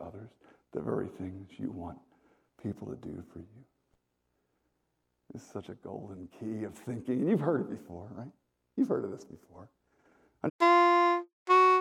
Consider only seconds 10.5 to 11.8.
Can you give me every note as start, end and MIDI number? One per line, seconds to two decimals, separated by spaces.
10.61 11.17 65
11.49 11.78 66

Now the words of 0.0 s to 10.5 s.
others the very things you want people to do for you. It's such a golden key of thinking. And you've heard it before, right? You've heard of this before. I'm